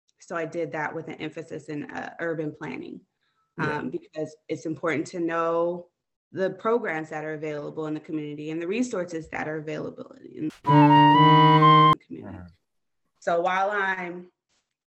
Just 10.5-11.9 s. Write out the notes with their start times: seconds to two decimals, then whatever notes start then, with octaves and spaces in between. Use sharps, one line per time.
10.67 D3 B5
10.74 A#5
10.82 A5
10.89 A#5
11.14 D#3 B5
11.61 C6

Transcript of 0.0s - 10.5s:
So I did that with an emphasis in uh, urban planning um, yeah. because it's important to know the programs that are available in the community and the resources that are available in